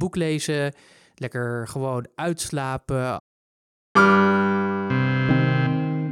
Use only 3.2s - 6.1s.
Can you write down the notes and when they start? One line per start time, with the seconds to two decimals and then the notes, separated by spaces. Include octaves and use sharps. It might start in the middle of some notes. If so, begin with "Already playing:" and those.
3.95 G2 D6 F6
4.90 C3
5.29 D#3 C4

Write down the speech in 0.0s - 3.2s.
Boek lezen. Lekker gewoon uitslapen.